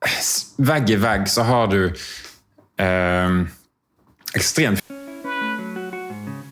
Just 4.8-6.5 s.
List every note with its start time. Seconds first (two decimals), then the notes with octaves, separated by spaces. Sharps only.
4.90 C#4
5.07 E4
5.24 C#4 B4
5.41 A3
5.59 F#3
5.76 F#4
5.93 F#4
6.10 G#2
6.27 C#3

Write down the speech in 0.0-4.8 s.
Vegg i vegg så har du ekstremt